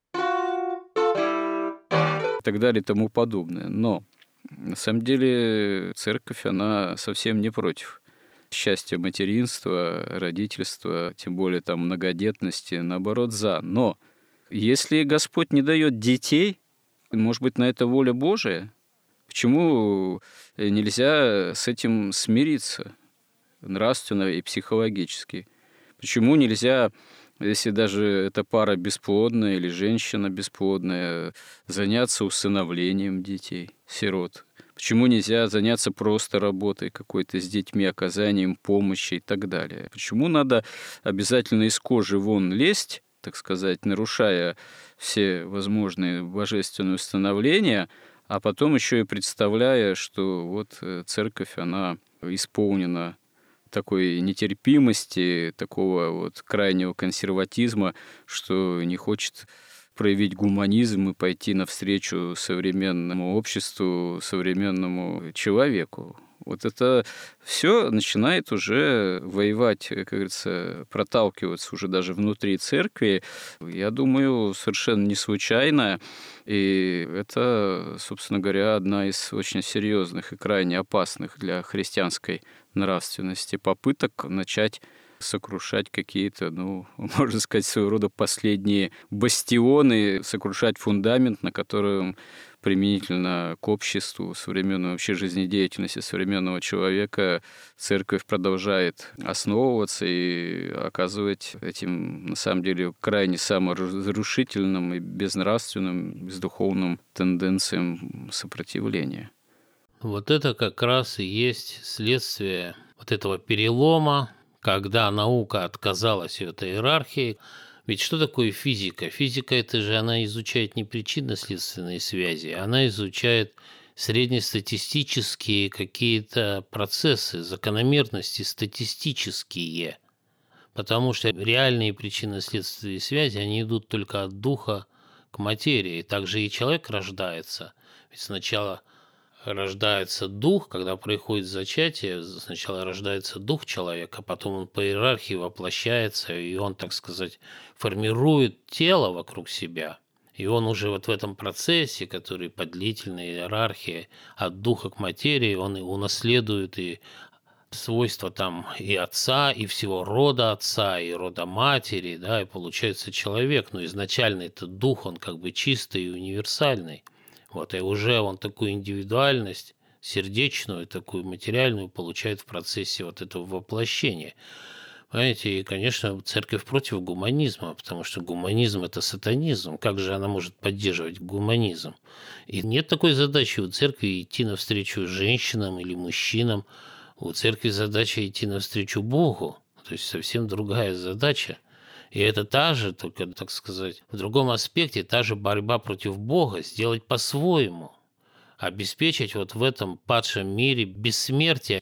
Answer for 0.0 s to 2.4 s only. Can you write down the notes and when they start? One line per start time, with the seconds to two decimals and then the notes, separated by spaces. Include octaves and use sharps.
0.14 F4 F#4
0.96 F4 A4
1.15 G3 E4
1.91 D#3 G3 A#3
2.19 A4 B4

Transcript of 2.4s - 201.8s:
так далее и тому подобное. Но на самом деле церковь, она совсем не против счастья материнства, родительства, тем более там многодетности, наоборот, за. Но если Господь не дает детей, может быть, на это воля Божия– Почему нельзя с этим смириться нравственно и психологически? Почему нельзя если даже эта пара бесплодная или женщина бесплодная, заняться усыновлением детей, сирот. Почему нельзя заняться просто работой какой-то с детьми, оказанием помощи и так далее? Почему надо обязательно из кожи вон лезть, так сказать, нарушая все возможные божественные установления, а потом еще и представляя, что вот э, церковь, она исполнена такой нетерпимости, такого вот крайнего консерватизма, что не хочет проявить гуманизм и пойти навстречу современному обществу, современному человеку. Вот это все начинает уже воевать, как говорится, проталкиваться уже даже внутри церкви. Я думаю, совершенно не случайно. И это, собственно говоря, одна из очень серьезных и крайне опасных для христианской нравственности попыток начать сокрушать какие-то, ну, можно сказать, своего рода последние бастионы, сокрушать фундамент, на котором применительно к обществу, современной вообще жизнедеятельности современного человека церковь продолжает основываться и оказывать этим, на самом деле, крайне саморазрушительным и безнравственным, бездуховным тенденциям сопротивления. Вот это как раз и есть следствие вот этого перелома, когда наука отказалась от иерархии, ведь что такое физика? Физика– это же она изучает не причинно-следственные связи, она изучает среднестатистические какие-то процессы, закономерности статистические. Потому что реальные причинно-следственные связи, они идут только от духа к материи. Также и человек рождается. Ведь сначала– рождается дух, когда происходит зачатие, сначала рождается дух человека, потом он по иерархии воплощается, и он, так сказать, формирует тело вокруг себя. И он уже вот в этом процессе, который по длительной иерархии от духа к материи, он и унаследует и свойства там и отца, и всего рода отца, и рода матери, да, и получается человек, но изначально этот дух, он как бы чистый и универсальный– вот, и уже он такую индивидуальность, сердечную, такую материальную получает в процессе вот этого воплощения. Понимаете, и, конечно, церковь против гуманизма, потому что гуманизм– это сатанизм. Как же она может поддерживать гуманизм? И нет такой задачи у церкви идти навстречу женщинам или мужчинам. У церкви задача идти навстречу Богу. То есть совсем другая задача. И это та же, только, так сказать, в другом аспекте, та же борьба против Бога, сделать по-своему обеспечить вот в этом падшем мире бессмертие.